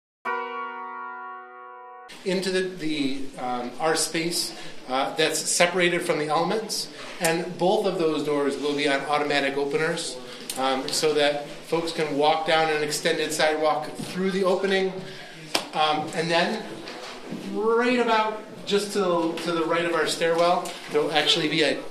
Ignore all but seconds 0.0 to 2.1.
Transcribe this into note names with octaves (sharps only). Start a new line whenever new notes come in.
B3 F#4 A#4 B5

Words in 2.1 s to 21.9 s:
into the, the um, our space uh, that's separated from the elements. And both of those doors will be on automatic openers um, so that folks can walk down an extended sidewalk through the opening. Um, and then, right about just to to the right of our stairwell, there will actually be a